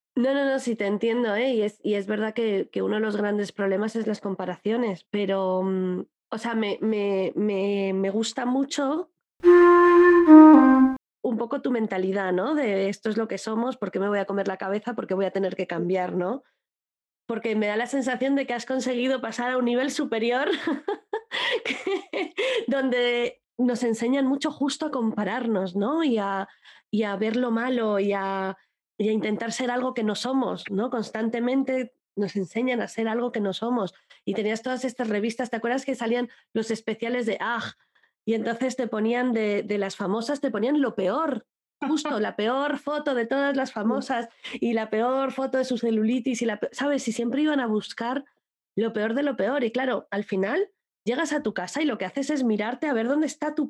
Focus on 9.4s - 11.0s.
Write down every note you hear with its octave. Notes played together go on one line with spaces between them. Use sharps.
F4
D#4
C4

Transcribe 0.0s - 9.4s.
No, no, no, sí te entiendo, ¿eh? y, es, y es verdad que, uno de los grandes problemas es las comparaciones, pero, mm, o sea, me, me, me gusta mucho